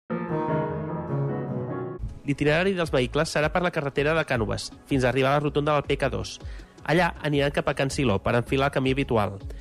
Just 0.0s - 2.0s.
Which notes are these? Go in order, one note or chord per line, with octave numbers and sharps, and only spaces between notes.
F3 A#3
C#2 D#3
C#3 G#3 D#4 A#4
F1
F2 F3
A#1 C#3
G#2 F#3 B3 F#4
F#2 B2
D#3 F#3 C#4 F4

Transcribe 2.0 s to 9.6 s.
L'itinerari dels vehicles serà per la carretera de Cànoves, fins a arribar a la rotonda del PK2. Allà aniran cap a Can Siló per enfilar el camí habitual.